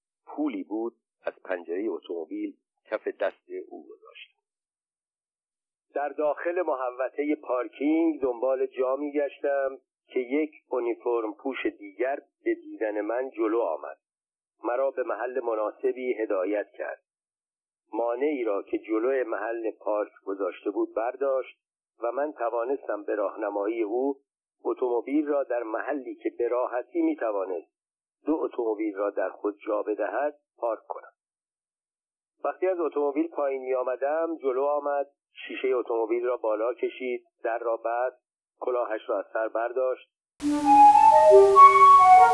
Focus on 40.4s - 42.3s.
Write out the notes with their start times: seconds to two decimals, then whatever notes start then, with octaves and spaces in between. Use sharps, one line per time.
40.42 D4
40.64 G#5
40.92 A5
41.11 D#5
41.30 G4
41.55 C#6
41.70 C#6
41.99 F#5
42.17 A#4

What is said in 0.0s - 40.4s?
پولی بود از پنجره اتومبیل کف دست او گذاشت. در داخل محوطه پارکینگ دنبال جا گشتم که یک اونیفرم پوش دیگر به دیدن من جلو آمد. مرا به محل مناسبی هدایت کرد. مانعی را که جلو محل پارک گذاشته بود برداشت و من توانستم به راهنمایی او اتومبیل را در محلی که به راحتی می توانست دو اتومبیل را در خود جا بدهد پارک کنم. وقتی از اتومبیل پایین می آمدم جلو آمد شیشه اتومبیل را بالا کشید در را بست کلاهش را از سر برداشت